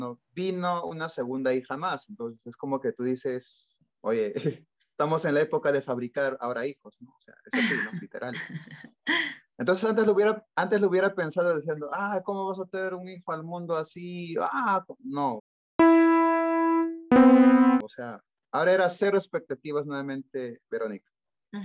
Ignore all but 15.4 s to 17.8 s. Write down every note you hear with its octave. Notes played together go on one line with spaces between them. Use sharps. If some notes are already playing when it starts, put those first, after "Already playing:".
E4
B3 C4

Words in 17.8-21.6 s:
o sea, ahora era cero expectativas nuevamente, Verónica.